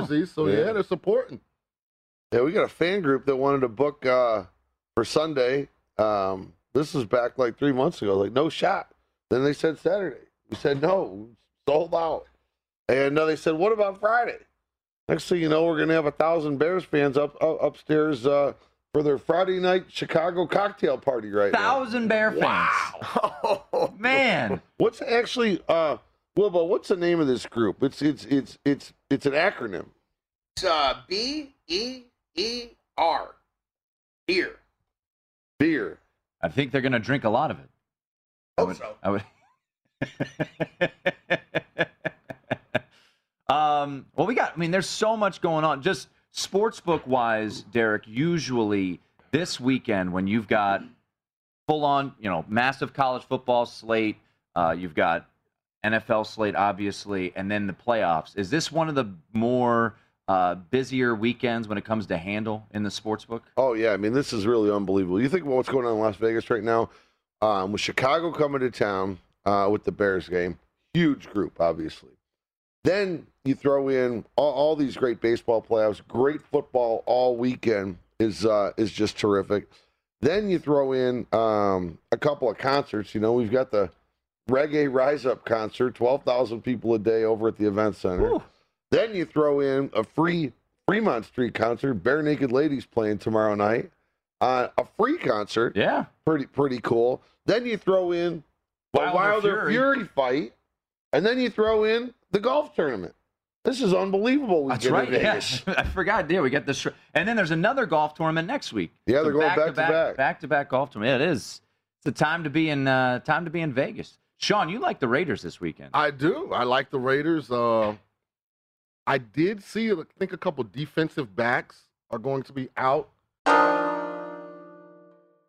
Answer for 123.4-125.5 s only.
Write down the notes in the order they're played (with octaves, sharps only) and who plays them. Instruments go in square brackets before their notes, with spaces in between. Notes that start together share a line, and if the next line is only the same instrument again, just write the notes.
[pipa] D#3 F3 D4 D#5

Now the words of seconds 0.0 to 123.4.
jerseys. So yeah. Yeah. they're supporting. Yeah, we got a fan group that wanted to book uh, for Sunday. Um, this was back like three months ago. Like, no shot. Then they said Saturday. We said no, sold out. And uh, they said, what about Friday? Next thing you know, we're going to have a thousand Bears fans up, up upstairs uh, for their Friday night Chicago cocktail party right now. Thousand Bear fans. Wow. Oh, man, What's actually, uh, Wilbo? What's the name of this group? It's it's it's it's it's an acronym. It's uh, B E E R. Beer. Beer. I think they're going to drink a lot of it. I would, so. I would. um, well, we got. I mean, there's so much going on. Just sportsbook wise, Derek. Usually this weekend when you've got full on, you know, massive college football slate. Uh, you've got NFL slate, obviously, and then the playoffs. Is this one of the more uh, busier weekends when it comes to handle in the sportsbook? Oh yeah, I mean this is really unbelievable. You think about what's going on in Las Vegas right now, um, with Chicago coming to town uh, with the Bears game, huge group, obviously. Then you throw in all, all these great baseball playoffs, great football all weekend is uh, is just terrific. Then you throw in um, a couple of concerts. You know, we've got the Reggae Rise Up concert, twelve thousand people a day over at the event center. Then you throw in a free Fremont Street concert, Barenaked Ladies playing tomorrow night. Uh, a free concert. Yeah. Pretty pretty cool. Then you throw in Wilder Wilder, Fury. Fury. fight. And then you throw in the golf tournament. This is unbelievable. We That's get in right. Vegas. Yes, I forgot. Yeah, we get this, and then there's another golf tournament next week. Yeah, they're going back to back, back. back to back golf tournament. Yeah, it is. It's the time to be in. Uh, time to be in Vegas. Sean, you like the Raiders this weekend? I do. I like the Raiders. Uh, I did see, I think, a couple defensive backs are going to be out